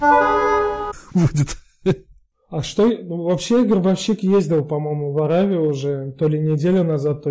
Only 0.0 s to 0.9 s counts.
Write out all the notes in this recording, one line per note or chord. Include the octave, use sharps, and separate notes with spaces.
D4
B4
G#4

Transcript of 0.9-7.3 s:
будет. А что, ну, вообще Горбовщик ездил, по-моему, в Аравию уже то ли неделю назад, то